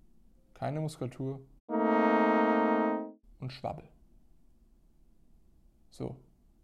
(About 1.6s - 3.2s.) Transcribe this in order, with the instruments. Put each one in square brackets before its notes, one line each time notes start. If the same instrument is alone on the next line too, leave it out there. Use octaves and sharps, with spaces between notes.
[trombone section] A3 A#3 C4 D#4